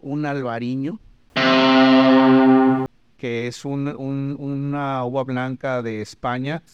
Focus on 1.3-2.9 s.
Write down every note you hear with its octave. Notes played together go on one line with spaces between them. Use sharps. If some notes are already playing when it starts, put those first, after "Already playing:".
C3